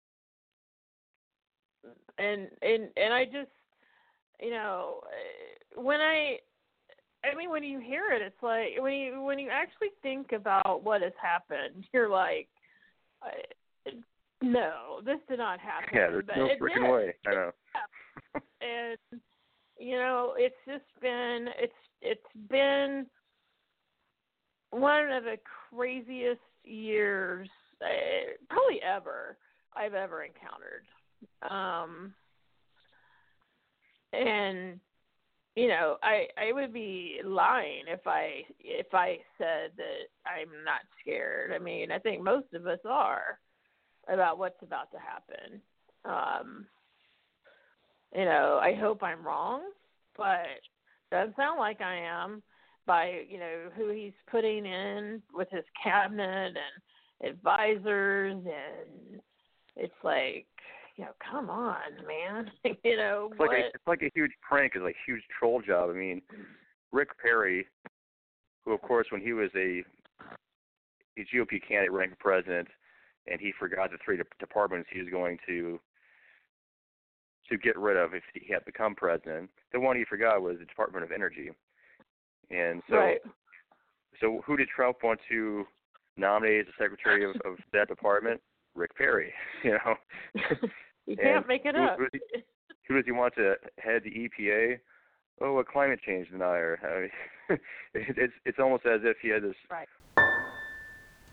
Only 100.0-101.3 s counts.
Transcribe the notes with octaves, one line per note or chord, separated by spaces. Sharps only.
A6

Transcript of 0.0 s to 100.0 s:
And and and I just you know eh, when I I mean when you hear it it's like when you when you actually think about what has happened you're like no this did not happen Yeah, there's but no freaking did. way. I know. and you know it's just been it's it's been one of the craziest years uh, probably ever I've ever encountered um and you know I I would be lying if I if I said that I'm not scared. I mean I think most of us are about what's about to happen. Um you know, I hope I'm wrong, but doesn't sound like I am by, you know, who he's putting in with his cabinet and advisors. And it's like, you know, come on, man. you know, It's like a, it's like a huge prank. It's like a huge troll job. I mean, Rick Perry, who of course when he was a a GOP candidate running for president, and he forgot the three de- departments he was going to to get rid of if he had become president. The one he forgot was the Department of Energy. And so, right. so who did Trump want to nominate as the secretary of, of that department? Rick Perry. You know. you can't make it up. who does he- who does he want to head the EPA? Oh, a climate change denier. I mean, it's it's almost as if he had this Right.